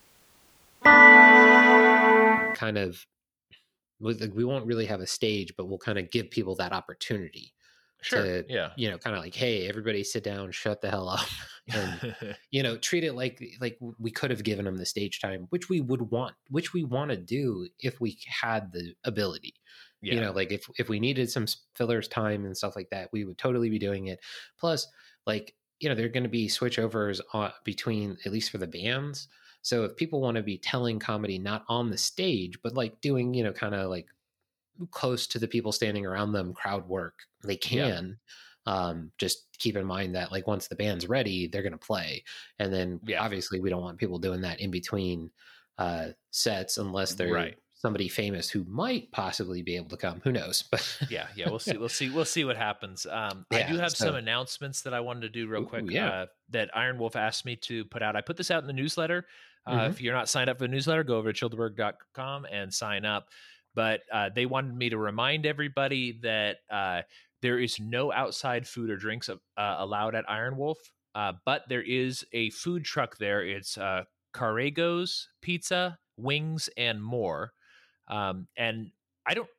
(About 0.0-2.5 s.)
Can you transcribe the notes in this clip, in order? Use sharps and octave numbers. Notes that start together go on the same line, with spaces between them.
A3 B3 D4 B4 B6